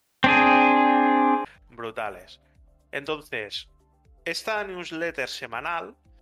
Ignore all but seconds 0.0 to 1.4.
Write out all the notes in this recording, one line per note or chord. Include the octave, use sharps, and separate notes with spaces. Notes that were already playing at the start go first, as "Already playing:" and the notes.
C4 D4 G#4